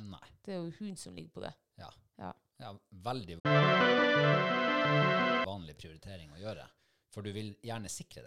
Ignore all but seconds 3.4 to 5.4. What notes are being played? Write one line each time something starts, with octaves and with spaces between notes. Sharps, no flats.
D3 C5 E5
D5
F#3 C5 E5
B3 B4 D5
D4 B4 D5
D3
C5 E5
F#3
B3
D4
D3
F#3
B3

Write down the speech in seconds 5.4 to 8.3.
vanlig prioritering å gjøre. For du vil gjerne sikre